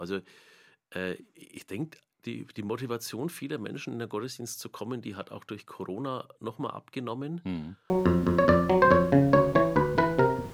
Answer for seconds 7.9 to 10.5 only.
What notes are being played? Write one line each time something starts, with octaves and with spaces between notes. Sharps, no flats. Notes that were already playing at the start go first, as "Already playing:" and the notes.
Already playing: F#3
F2
F2
C#5
F2 D5
F#3
C5
F2 C#5
C#3
D2 C#5
E3 C#5
D2 B4
E3 B4
C3 A#4